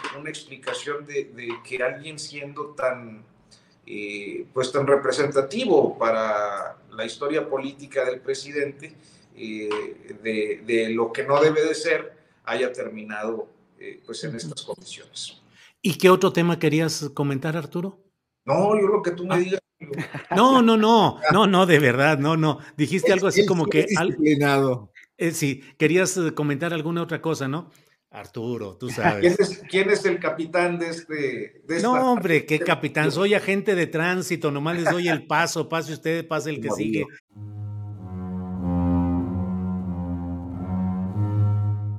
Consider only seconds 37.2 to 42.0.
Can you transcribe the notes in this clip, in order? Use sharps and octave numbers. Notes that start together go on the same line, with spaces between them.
G#2
F#2
F2
F#2
F2
F#2
G#2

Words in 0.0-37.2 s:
una explicación de, de que alguien siendo tan eh, pues tan representativo para la historia política del presidente, eh, de, lo que no debe de ser, haya terminado eh, pues en estas condiciones. ¿Y qué otro tema querías comentar, Arturo? No, yo lo que tú me ah. digas. No, no, no, no, no, de verdad, no, no. Dijiste algo así como que... Disciplinado. sí, querías comentar alguna otra cosa, ¿no? Arturo, tú sabes. ¿Quién es, el capitán de este? no, hombre, qué capitán. Soy agente de tránsito, nomás les doy el paso, pase usted, pase el que sigue